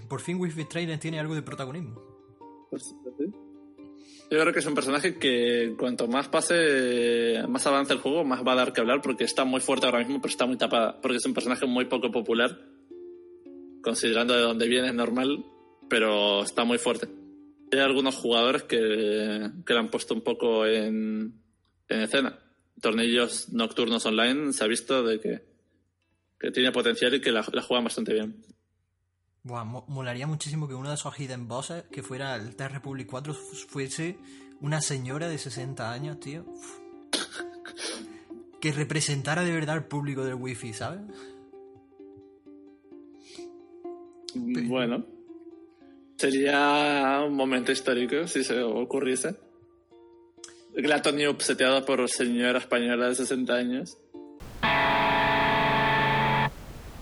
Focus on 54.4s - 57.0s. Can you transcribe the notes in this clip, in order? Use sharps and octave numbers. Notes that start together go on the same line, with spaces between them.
C#3 A3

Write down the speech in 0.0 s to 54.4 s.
Por fin Wi-Fi Trainer tiene algo de protagonismo. Pues, Yo creo que es un personaje que cuanto más pase, más avance el juego, más va a dar que hablar porque está muy fuerte ahora mismo, pero está muy tapada. Porque es un personaje muy poco popular, considerando de dónde viene es normal, pero está muy fuerte. Hay algunos jugadores que, que lo han puesto un poco en, en escena. Tornillos nocturnos online se ha visto de que, que tiene potencial y que la, la juegan bastante bien. Buah, mo- molaría muchísimo que uno de esos hidden bosses, que fuera el Test Republic 4, fu- fuese una señora de 60 años, tío. Uf. Que representara de verdad al público del Wi-Fi, ¿sabes? Bueno, sería un momento histórico si se ocurriese. Glatony seteado por señora española de 60 años.